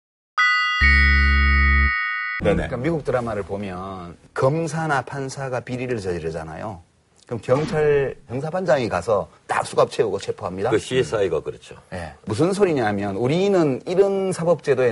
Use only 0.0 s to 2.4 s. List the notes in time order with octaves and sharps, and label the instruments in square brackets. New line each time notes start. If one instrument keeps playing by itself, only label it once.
[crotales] D#6 F#6 B6
[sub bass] C#2 [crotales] A#6 C#7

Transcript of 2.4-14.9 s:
그러니까 미국 드라마를 보면 검사나 판사가 비리를 저지르잖아요. 그럼 경찰 형사반장이 가서 딱 수갑 채우고 체포합니다. 그 CSI가 그렇죠 예. 무슨 소리냐면 우리는 이런 사법제도에